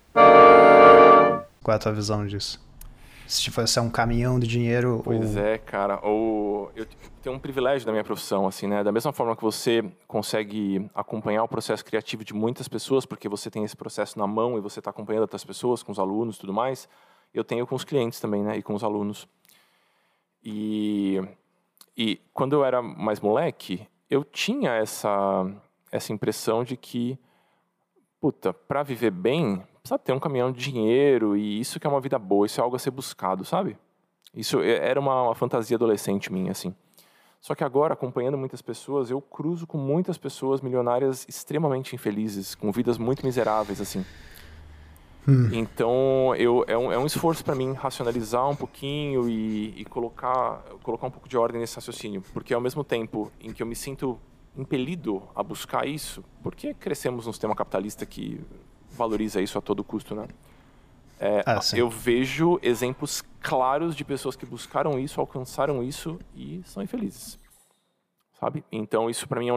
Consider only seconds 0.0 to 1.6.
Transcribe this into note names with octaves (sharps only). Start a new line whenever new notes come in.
F#2 D3 D#3 A#3 D5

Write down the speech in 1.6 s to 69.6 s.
Qual é a tua visão disso? Se tipo, você é um caminhão de dinheiro Pois ou... é, cara. Ou eu tenho um privilégio da minha profissão, assim, né? Da mesma forma que você consegue acompanhar o processo criativo de muitas pessoas, porque você tem esse processo na mão e você está acompanhando outras pessoas, com os alunos e tudo mais eu tenho com os clientes também, né? E com os alunos. E, e quando eu era mais moleque, eu tinha essa, essa impressão de que, puta, para viver bem, precisa ter um caminhão de dinheiro e isso que é uma vida boa, isso é algo a ser buscado, sabe? Isso é, era uma, uma fantasia adolescente minha, assim. Só que agora, acompanhando muitas pessoas, eu cruzo com muitas pessoas milionárias extremamente infelizes, com vidas muito miseráveis, assim. Hum. Então, eu, é, um, é um esforço para mim racionalizar um pouquinho e, e, colocar, colocar um pouco de ordem nesse raciocínio. Porque ao mesmo tempo em que eu me sinto impelido a buscar isso, porque crescemos num sistema capitalista que valoriza isso a todo custo, né? É, ah, eu vejo exemplos claros de pessoas que buscaram isso, alcançaram isso e são infelizes, sabe? Então isso para mim é um